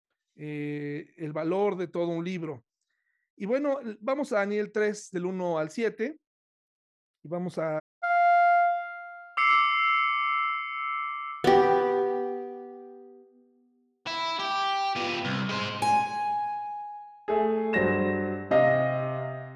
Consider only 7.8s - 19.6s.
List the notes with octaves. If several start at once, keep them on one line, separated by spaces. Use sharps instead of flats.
F5
D6 E6 C7 C#7
B3 G4
E4
G4
F3 B3
C2
G#3 C5
G#5
A3 G#4
G2 F#3 C5 A#6 E7
C3 D#5 F5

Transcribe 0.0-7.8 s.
eh, el valor de todo un libro. Y bueno, vamos a Daniel 3 del 1 al 7. Y vamos a,